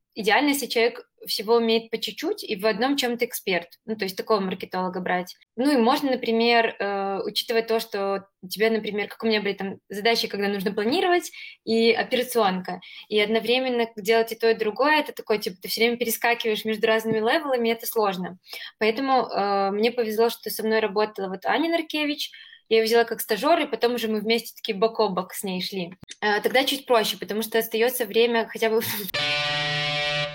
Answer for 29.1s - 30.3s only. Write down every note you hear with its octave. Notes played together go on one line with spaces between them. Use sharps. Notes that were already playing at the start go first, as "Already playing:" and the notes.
D5 F#5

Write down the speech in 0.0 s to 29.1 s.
идеально, если человек всего умеет по чуть-чуть и в одном чем-то эксперт. Ну, то есть такого маркетолога брать. Ну, и можно, например, э, учитывать то, что у тебя, например, как у меня были там задачи, когда нужно планировать, и операционка. И одновременно делать и то, и другое, это такое, типа, ты все время перескакиваешь между разными левелами, это сложно. Поэтому э, мне повезло, что со мной работала вот Аня Наркевич, я ее взяла как стажер, и потом уже мы вместе такие бок о бок с ней шли. А, тогда чуть проще, потому что остается время хотя бы